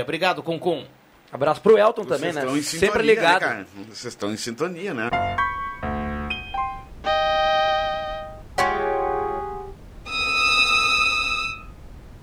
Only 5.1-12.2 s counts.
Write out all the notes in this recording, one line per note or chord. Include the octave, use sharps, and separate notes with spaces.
F#1 F5
B5 C#6 G6 B6
D2
D#7 G7
G5 C6
D#5 G5
G#3 F4 G4 G#4 C#5 F#5 C6 C#6
D#6 E6